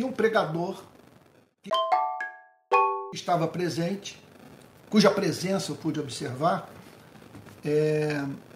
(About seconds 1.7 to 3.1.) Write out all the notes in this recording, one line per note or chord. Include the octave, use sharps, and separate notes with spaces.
E5 C6 G7
F#5 A5 D6
G#6
G4 B4 G5 A5 C#6 D#7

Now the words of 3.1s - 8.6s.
estava presente, cuja presença eu pude observar, é,